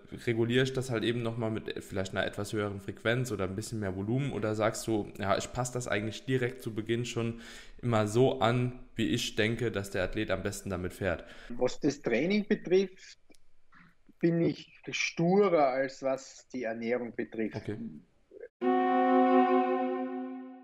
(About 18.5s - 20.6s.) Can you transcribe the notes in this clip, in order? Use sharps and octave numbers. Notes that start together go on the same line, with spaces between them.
C4 F#4